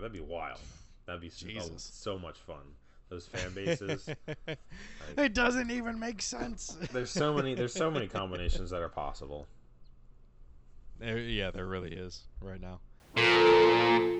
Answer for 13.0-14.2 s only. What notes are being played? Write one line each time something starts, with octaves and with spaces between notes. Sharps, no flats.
A#2 F3 A4